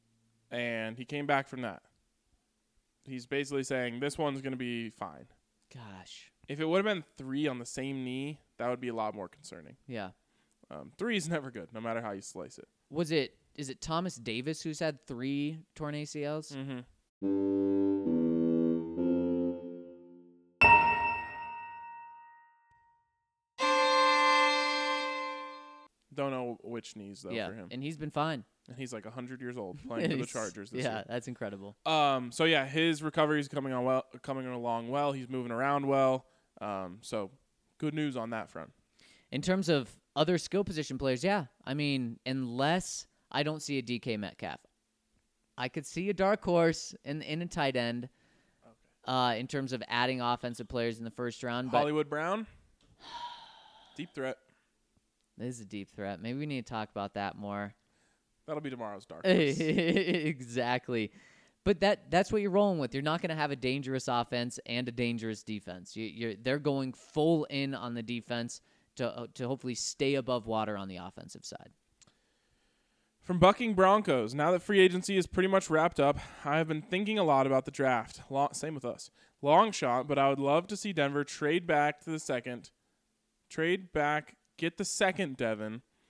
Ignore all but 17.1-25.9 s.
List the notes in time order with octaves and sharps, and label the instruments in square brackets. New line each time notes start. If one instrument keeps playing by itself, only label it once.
[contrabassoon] G2
E2
F2
[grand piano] A#5 E7
[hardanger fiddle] D4 C5